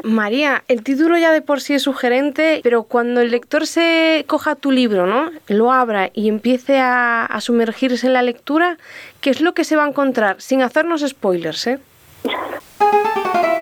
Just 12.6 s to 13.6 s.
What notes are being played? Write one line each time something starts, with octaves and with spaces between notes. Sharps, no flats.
G#4 G#5
G#4 G#5
A4 A5
G4 G5
F#4 F#5
F4 F5
E4 E5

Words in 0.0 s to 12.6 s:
María, el título ya de por sí es sugerente, pero cuando el lector se coja tu libro, ¿no? Lo abra y empiece a, a sumergirse en la lectura, ¿qué es lo que se va a encontrar? Sin hacernos spoilers, ¿eh?